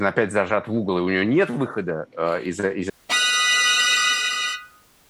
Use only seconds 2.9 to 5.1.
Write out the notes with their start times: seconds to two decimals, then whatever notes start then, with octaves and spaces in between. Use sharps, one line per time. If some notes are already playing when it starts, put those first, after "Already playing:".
3.11 D#6 F6 F#6 B6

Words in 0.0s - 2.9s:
опять зажат в угол, и у него нет выхода э, из, из